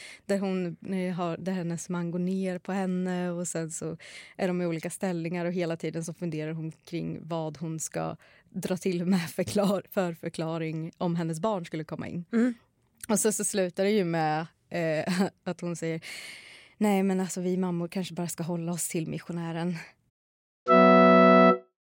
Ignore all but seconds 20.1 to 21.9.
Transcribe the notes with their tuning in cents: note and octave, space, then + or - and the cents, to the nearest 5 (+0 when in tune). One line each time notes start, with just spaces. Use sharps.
F#3 +0 B3 +0 E5 +0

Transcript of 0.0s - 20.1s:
där, hon eh, har, där hennes man går ner på henne och sen så är de i olika ställningar och hela tiden så funderar hon kring vad hon ska dra till med förklar, för förklaring om hennes barn skulle komma in. Mm. Och så, så slutar det ju med eh, att hon säger Nej men alltså vi mammor kanske bara ska hålla oss till missionären.